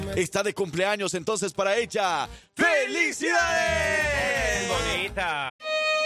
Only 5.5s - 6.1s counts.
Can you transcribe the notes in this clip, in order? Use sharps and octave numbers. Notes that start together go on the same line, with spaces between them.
D#5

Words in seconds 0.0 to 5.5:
Está de cumpleaños, entonces para ella, ¡felicidades! Bonita.